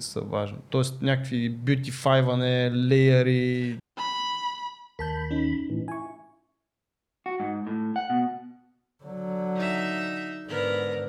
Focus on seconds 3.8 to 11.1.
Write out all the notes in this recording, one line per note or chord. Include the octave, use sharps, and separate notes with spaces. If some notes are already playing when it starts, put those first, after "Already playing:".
B5
D#2 A#4 A5 B5 G6
C#4 D#4
A2 E3
E4 G#5 C#6
F#4
G#2
A2
F#5
B2
D3 F#3
D#4 E5
G#2 D3 B3 A#4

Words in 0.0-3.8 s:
са важни. Тоест някакви бютифайване, леяри.